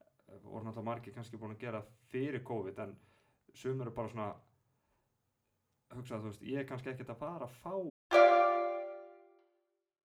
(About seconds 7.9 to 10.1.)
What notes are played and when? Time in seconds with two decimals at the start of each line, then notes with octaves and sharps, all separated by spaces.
8.11 F4 G4 D5 F5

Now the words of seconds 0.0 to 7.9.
voru náttúrulega margir kannski búin að gera fyrir COVID en sum eru bara svona hugsa, þú veist, ég er kannski ekkert að fara að fá